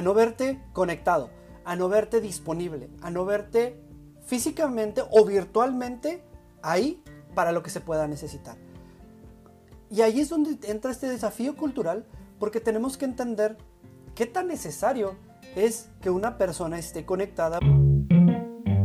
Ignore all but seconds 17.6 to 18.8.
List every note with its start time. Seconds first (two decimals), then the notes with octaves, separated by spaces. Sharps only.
17.61 C#2
18.10 F3
18.28 A#3
18.66 G2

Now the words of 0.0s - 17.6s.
no verte conectado, a no verte disponible, a no verte físicamente o virtualmente ahí para lo que se pueda necesitar. Y ahí es donde entra este desafío cultural porque tenemos que entender qué tan necesario es que una persona esté conectada